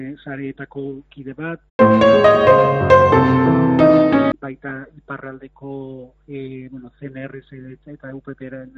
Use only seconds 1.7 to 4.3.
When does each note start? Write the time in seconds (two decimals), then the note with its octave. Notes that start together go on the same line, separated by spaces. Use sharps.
1.79 A2 C5
2.01 C#5
2.13 G#3
2.24 D#5
2.47 C#3 C5
2.80 F#2
2.90 C5
3.12 C3 A4
3.46 E3
3.79 E3 D#4
4.12 C#4